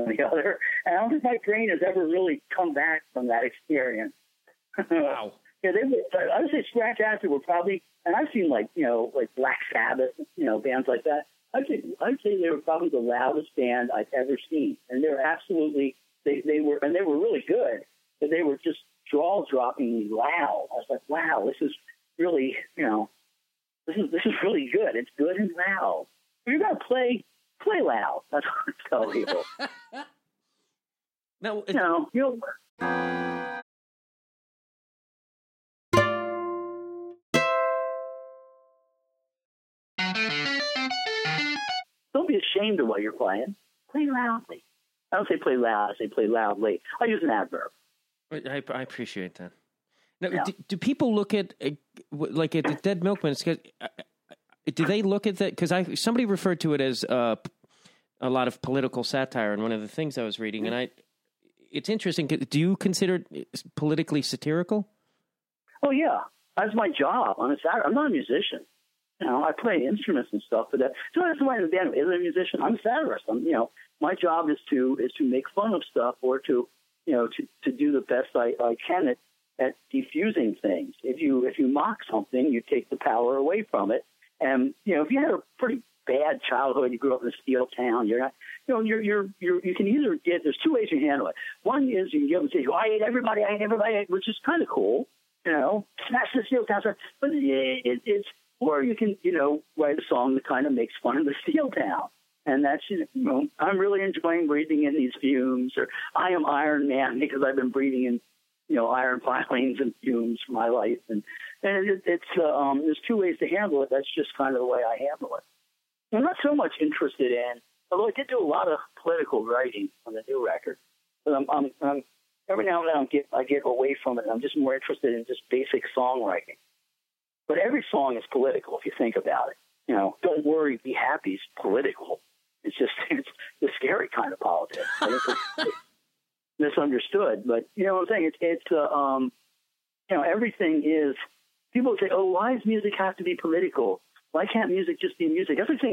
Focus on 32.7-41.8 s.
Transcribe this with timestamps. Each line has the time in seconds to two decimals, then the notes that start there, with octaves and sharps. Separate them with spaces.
32.81 F2 A#3 B3 C#4 B4 G5 G6 G#6
35.93 F4 D5
37.34 C5 E5
39.99 F#3
40.15 A3
40.30 D3
40.45 C#4
40.60 D5
40.76 C4
40.91 F#5
41.06 A4
41.25 D#3
41.38 D4
41.56 G#5
41.69 F#5